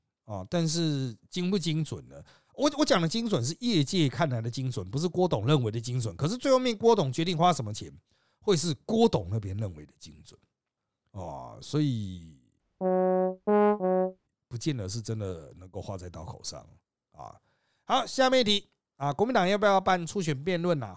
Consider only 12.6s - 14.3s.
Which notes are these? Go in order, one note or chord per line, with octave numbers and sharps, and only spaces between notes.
F#3
G#3
F#3